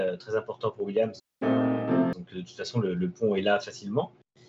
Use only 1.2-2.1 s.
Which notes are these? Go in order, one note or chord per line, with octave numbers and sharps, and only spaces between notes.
C2 A#2 A3 C4 D#4
C3 F3 A3 C4